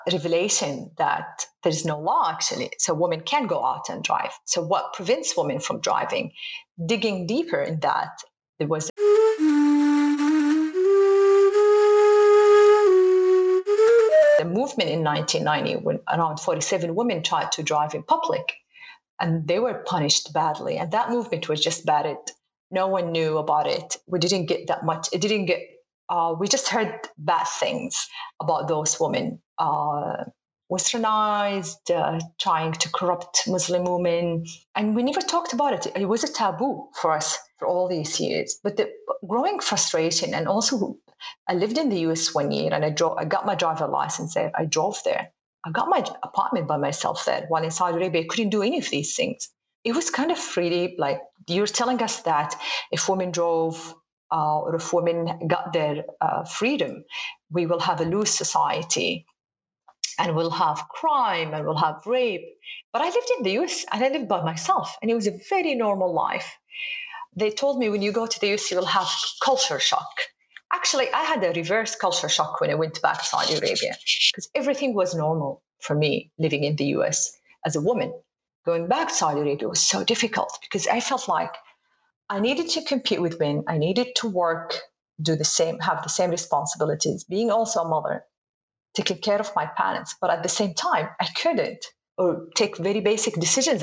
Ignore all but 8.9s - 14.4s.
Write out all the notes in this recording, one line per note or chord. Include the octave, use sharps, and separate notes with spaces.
G#4
A4
D#4
D4
D4
D#4
D4
D#4
F#4
G4
G#4
F#4
G#4
A4
A#4
A4
D#5
D5